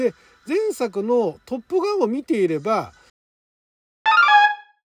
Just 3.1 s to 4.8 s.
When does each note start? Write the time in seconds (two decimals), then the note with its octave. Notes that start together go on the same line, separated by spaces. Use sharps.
4.06 A5
4.11 D#6
4.17 F6
4.23 D6
4.28 G#5